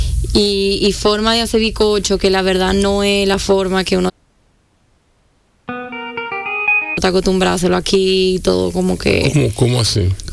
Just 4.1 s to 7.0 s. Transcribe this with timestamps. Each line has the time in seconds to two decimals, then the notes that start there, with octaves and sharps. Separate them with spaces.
5.69 B3
5.92 A#4
6.17 A#4
6.32 G4
6.46 G#4
6.68 G#5
6.81 D#4